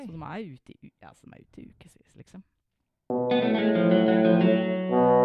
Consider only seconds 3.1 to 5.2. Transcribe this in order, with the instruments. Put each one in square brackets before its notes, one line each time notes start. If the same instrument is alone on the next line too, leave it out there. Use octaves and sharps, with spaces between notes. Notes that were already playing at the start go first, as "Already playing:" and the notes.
Already playing: [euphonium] B2
[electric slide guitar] B3
[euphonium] A2 [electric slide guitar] A3
[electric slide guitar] A3
G#3
F3
F#3
F#3
F3
F#3
[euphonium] B2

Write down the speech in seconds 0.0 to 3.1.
Så de er ute i, ja, så ute i ukevis, liksom.